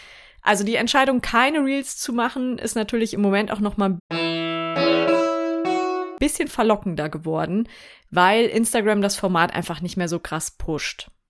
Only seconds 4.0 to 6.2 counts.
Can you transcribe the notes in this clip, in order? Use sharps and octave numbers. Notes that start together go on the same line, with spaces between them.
E3
E2 C#4
E4
F#4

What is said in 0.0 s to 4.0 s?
Also die Entscheidung, keine Reels zu machen, ist natürlich im Moment auch noch mal ein